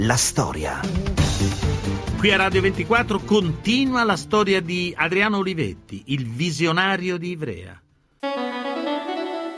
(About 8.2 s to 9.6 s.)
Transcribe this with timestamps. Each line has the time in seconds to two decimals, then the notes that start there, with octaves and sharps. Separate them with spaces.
8.23 C#4
8.37 B3
8.52 B3
8.65 C#4
8.76 E4
8.86 D4
9.08 F#4
9.16 E4
9.26 D4
9.33 E4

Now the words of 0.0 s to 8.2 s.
La storia. Qui a Radio 24 continua la storia di Adriano Olivetti, il visionario di Ivrea